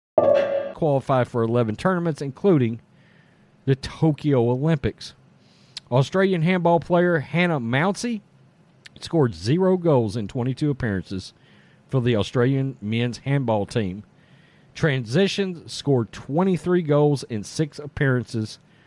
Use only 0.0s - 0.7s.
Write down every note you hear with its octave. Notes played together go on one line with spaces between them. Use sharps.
D5
C#5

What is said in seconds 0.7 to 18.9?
qualified for 11 tournaments, including the Tokyo Olympics. Australian handball player Hannah Mouncey scored zero goals in 22 appearances for the Australian men's handball team. Transition scored 23 goals in six appearances